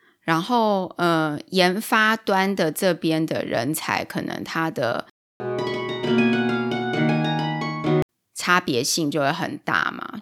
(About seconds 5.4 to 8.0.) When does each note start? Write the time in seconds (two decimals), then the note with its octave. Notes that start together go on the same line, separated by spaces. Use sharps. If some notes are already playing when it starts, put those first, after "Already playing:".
Already playing: B2 G#3 B3
5.58 B5
5.67 C#6
5.74 B5
5.89 A#5
6.03 B2 A#3 B5
6.18 G#5
6.33 F#5
6.49 F5
6.71 F#5
6.93 D#3 A#3 F#5
7.09 G#5
7.24 A#5
7.39 B5
7.61 C#6
7.84 D#3 F#3 B3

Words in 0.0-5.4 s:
对然后，呃，研发端的这边的人才，可能他的